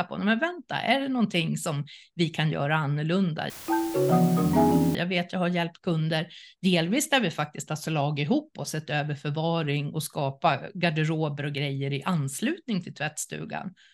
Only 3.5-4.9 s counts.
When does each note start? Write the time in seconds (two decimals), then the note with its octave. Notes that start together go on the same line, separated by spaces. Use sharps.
3.68 E4 G5 A5 G6
3.94 C#3 D4 F#4 A#4 C#5
4.09 E3 F3 B3 F#5 D#6
4.37 F2 D#3 G#3 D4 A#4 D#6
4.53 B3 C#4 D#4 G#4 E5 G#5
4.68 E3 C4 C#4 D#4 F4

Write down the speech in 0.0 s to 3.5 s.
på, men vänta, är det någonting som vi kan göra annorlunda?